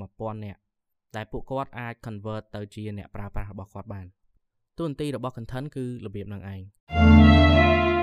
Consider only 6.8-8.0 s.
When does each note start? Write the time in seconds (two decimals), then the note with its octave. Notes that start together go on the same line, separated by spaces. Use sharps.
6.92 E2 D3 A3 F5
7.23 E5
7.53 F4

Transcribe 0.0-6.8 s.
1000នាក់ ដែលពួកគាត់អាច convert ទៅជាអ្នកប្រើប្រាស់របស់គាត់បាន តួនាទីរបស់ content គឺរបៀបហ្នឹងឯង